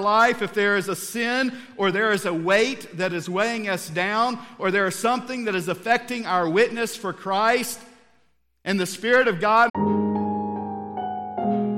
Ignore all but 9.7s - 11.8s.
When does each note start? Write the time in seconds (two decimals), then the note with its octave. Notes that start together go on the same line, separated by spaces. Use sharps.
9.74 G2 D#3 G#3 A#5
10.15 G#5
10.56 G5
10.97 F#5
11.38 B2 G#3 F5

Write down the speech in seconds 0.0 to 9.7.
life, if there is a sin or there is a weight that is weighing us down, or there is something that is affecting our witness for Christ, and the Spirit of God